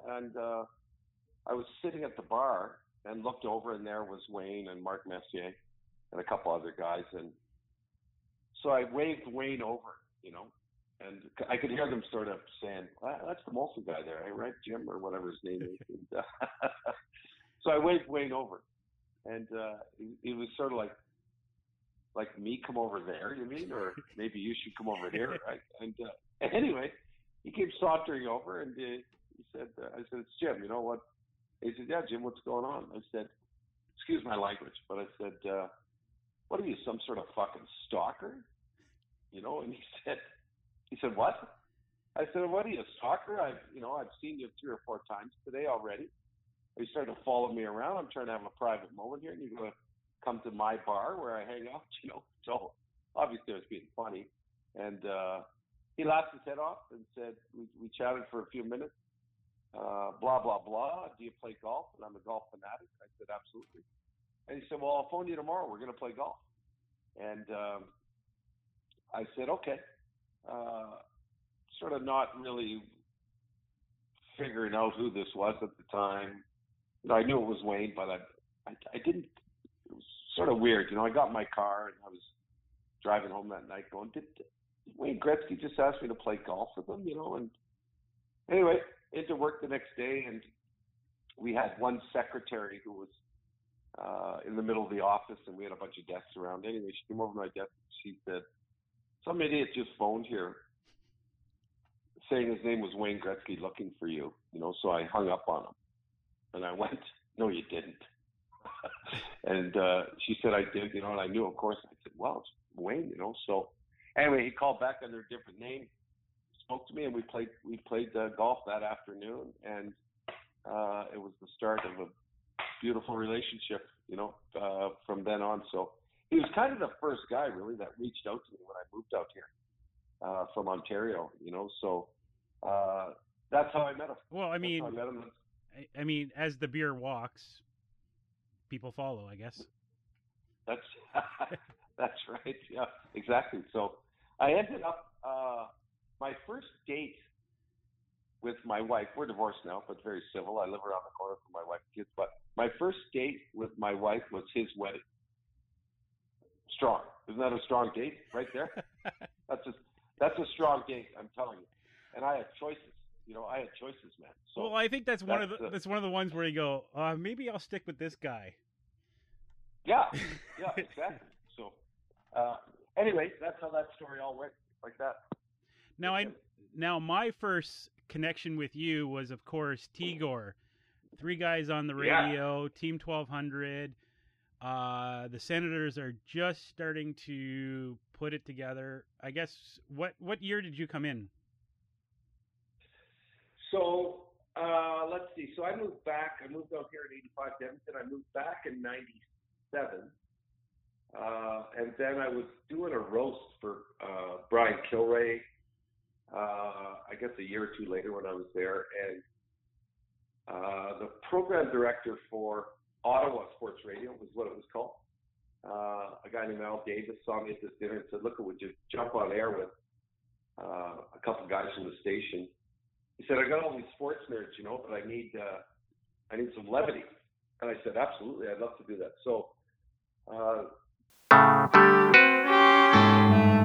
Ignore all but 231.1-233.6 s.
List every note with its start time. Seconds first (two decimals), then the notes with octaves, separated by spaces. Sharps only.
231.31 A2 C#3 A3
231.74 D3 G3 A3 G4
232.14 C4 F#4 B4
232.46 C#4 G4 C6
232.93 G#2 A4
233.27 G2 A3